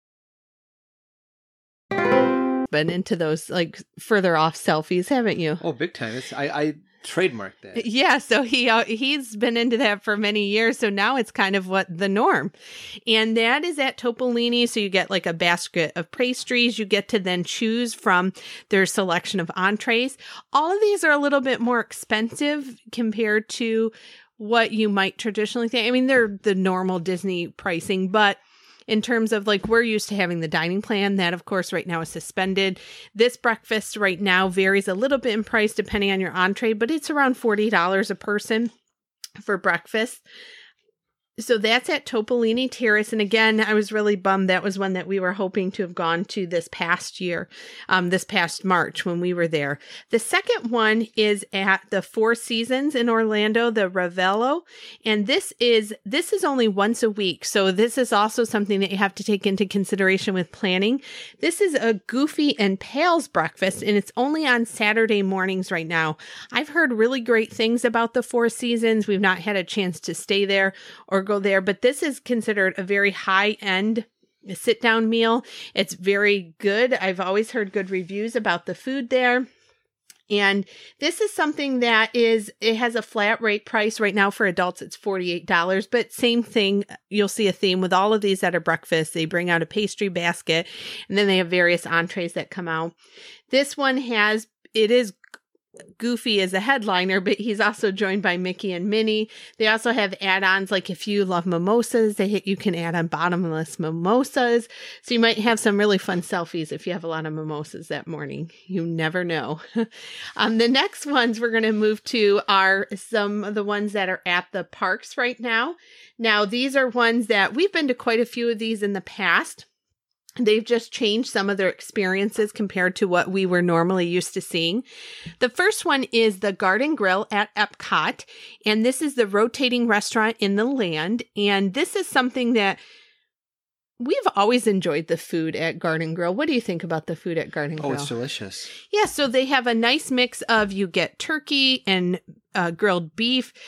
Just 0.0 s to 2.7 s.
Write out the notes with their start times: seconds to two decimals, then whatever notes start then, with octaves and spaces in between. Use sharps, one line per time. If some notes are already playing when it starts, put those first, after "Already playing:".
1.91 G4
1.98 F4
2.05 B4
2.12 C4